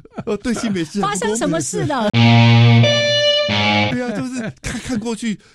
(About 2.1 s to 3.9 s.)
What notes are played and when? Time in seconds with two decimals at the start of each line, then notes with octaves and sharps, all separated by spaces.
2.14 A#2
2.84 D5
3.49 G#2